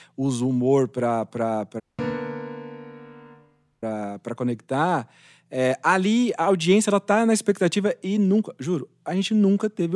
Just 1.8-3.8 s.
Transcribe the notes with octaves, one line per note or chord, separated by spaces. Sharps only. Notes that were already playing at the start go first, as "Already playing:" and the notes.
D3 A#3 B3